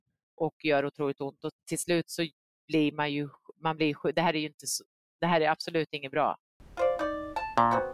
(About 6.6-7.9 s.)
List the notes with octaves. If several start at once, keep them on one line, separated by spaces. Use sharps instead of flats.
F4 C5 D5
D#4 D5
A5
A#2 D4
B3 C4 F#4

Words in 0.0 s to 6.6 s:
och gör otroligt ont. Och till slut så blir man ju, man blir. Det här är ju inte det här är absolut inget bra.